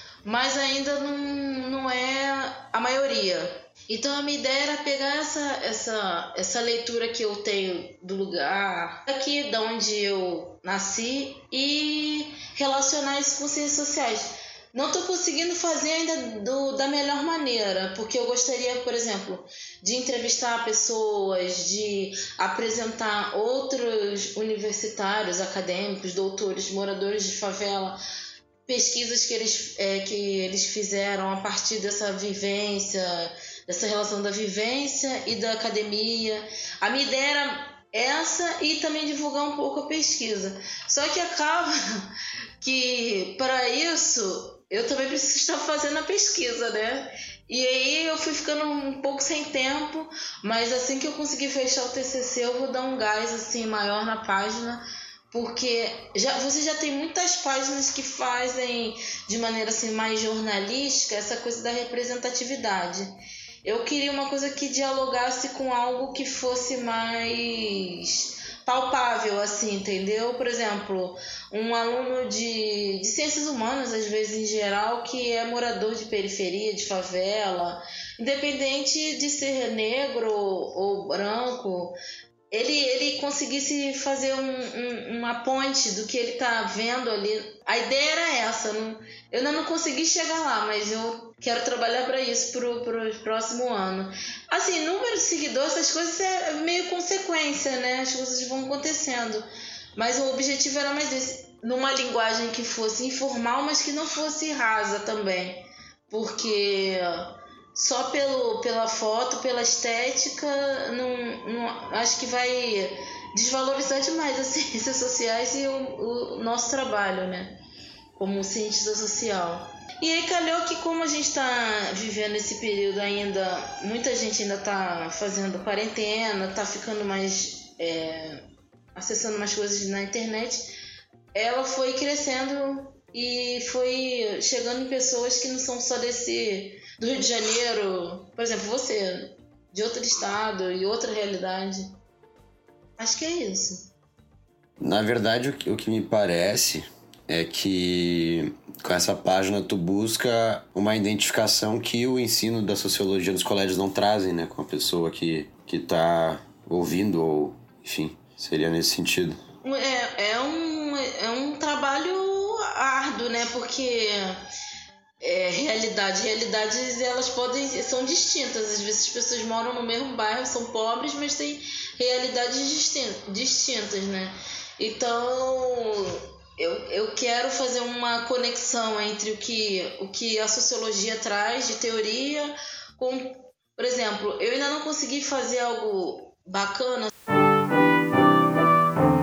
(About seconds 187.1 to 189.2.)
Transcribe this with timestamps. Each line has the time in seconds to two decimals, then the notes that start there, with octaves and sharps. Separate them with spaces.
187.28 G2 D3 G3 A4
187.70 E3 B3 D4 G4 B4
188.12 C3 E3 G3 D4 D5
188.54 E3 B3 E4 D5
188.96 E2 D3 A3 C4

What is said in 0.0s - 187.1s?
mas ainda não, não é a maioria. Então a minha ideia era pegar essa, essa, essa leitura que eu tenho do lugar, aqui de onde eu nasci, e relacionar isso com ciências sociais. Não estou conseguindo fazer ainda do, da melhor maneira, porque eu gostaria, por exemplo, de entrevistar pessoas, de apresentar outros universitários, acadêmicos, doutores, moradores de favela, pesquisas que eles, é, que eles fizeram a partir dessa vivência, dessa relação da vivência e da academia. A minha ideia era essa e também divulgar um pouco a pesquisa. Só que acaba que para isso eu também preciso estar fazendo a pesquisa, né? E aí eu fui ficando um pouco sem tempo, mas assim que eu conseguir fechar o TCC, eu vou dar um gás assim maior na página porque já, você já tem muitas páginas que fazem de maneira assim mais jornalística essa coisa da representatividade. Eu queria uma coisa que dialogasse com algo que fosse mais palpável, assim, entendeu? Por exemplo, um aluno de, de ciências humanas, às vezes em geral, que é morador de periferia, de favela, independente de ser negro ou branco, ele, ele conseguisse fazer um, um, uma ponte do que ele está vendo ali. A ideia era essa. Não, eu ainda não consegui chegar lá, mas eu quero trabalhar para isso pro, pro próximo ano. Assim, número de seguidores, essas coisas é meio consequência, né? As coisas vão acontecendo. Mas o objetivo era mais esse. Numa linguagem que fosse informal, mas que não fosse rasa também. Porque só pelo, pela foto, pela estética, não, não, acho que vai desvalorizar demais as ciências sociais e o, o nosso trabalho, né? Como cientista social. E aí calhou que como a gente está vivendo esse período ainda, muita gente ainda está fazendo quarentena, está ficando mais. É, acessando mais coisas na internet, ela foi crescendo e foi chegando em pessoas que não são só desse do Rio de Janeiro, por exemplo, você, de outro estado e outra realidade. Acho que é isso. Na verdade, o que, o que me parece é que com essa página tu busca uma identificação que o ensino da sociologia dos colégios não trazem, né? Com a pessoa que, que tá ouvindo ou, enfim, seria nesse sentido. É, é, um, é um trabalho árduo, né? Porque é, realidade, realidades elas podem são distintas. Às vezes as pessoas moram no mesmo bairro, são pobres, mas têm realidades distintas, né? Então eu, eu quero fazer uma conexão entre o que, o que a sociologia traz de teoria com, por exemplo, eu ainda não consegui fazer algo bacana